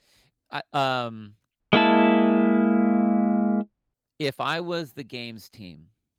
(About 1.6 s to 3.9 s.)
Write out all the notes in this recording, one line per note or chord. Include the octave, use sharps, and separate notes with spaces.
G#3 A#3 E4 A5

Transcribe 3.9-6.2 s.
if I was the games team,